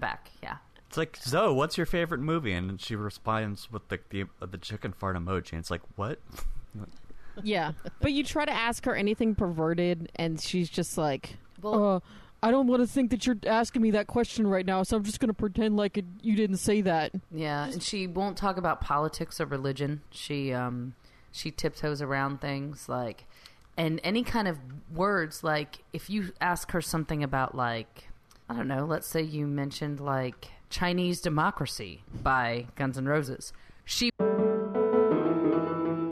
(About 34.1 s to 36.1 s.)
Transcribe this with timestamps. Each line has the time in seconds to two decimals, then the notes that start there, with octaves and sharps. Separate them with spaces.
34.19 G3 A3
34.38 G3 A3
34.75 A3 B3
34.93 A3 B3
35.11 D#3 F3
35.25 E3
35.44 D#3
35.52 E3
35.67 E3
35.85 E3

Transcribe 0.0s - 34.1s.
back. Yeah. It's like Zoe, what's your favorite movie? And she responds with the the, the chicken fart emoji. And it's like what? Yeah, but you try to ask her anything perverted, and she's just like, Well- uh, "I don't want to think that you're asking me that question right now, so I'm just going to pretend like it, you didn't say that." Yeah, and she won't talk about politics or religion. She um she tiptoes around things like and any kind of words like if you ask her something about like I don't know, let's say you mentioned like Chinese democracy by Guns N' Roses. She